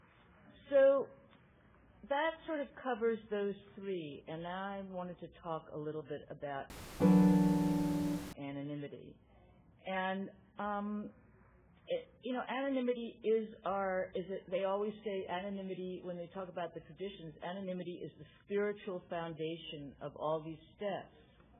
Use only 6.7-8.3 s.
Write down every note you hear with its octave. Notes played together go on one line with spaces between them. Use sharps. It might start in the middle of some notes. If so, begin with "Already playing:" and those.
E3 F#3 D4 A#4 B4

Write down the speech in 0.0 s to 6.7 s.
so that sort of covers those three, and I wanted to talk a little bit about